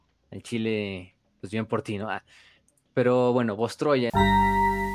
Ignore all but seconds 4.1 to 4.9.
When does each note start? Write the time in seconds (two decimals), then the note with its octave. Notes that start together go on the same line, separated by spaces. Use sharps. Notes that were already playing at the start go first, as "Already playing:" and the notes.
4.13 G1 G2 A#5 B6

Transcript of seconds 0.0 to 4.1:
el Chile, pues bien por ti, ¿no? Ah, pero bueno, Bostroya.